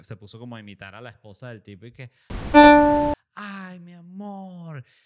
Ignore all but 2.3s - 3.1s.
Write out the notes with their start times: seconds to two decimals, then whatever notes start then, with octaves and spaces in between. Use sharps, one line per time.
2.54 D4